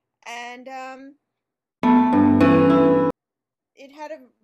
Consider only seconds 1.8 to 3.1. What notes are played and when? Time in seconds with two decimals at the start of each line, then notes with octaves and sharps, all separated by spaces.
1.83 A3 B3
2.13 G2
2.41 E3 C#4
2.70 E4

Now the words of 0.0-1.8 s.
and um,